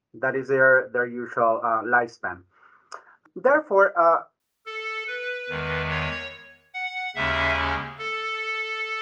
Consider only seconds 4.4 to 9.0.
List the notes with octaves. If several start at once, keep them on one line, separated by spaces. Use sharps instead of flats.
A4
B4
E2 D#3 G#3
C#5
F#5
D#2 C#3 G#3 C#4 E5
A4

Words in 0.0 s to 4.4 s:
That is their, their usual uh, lifespan. Therefore, uh,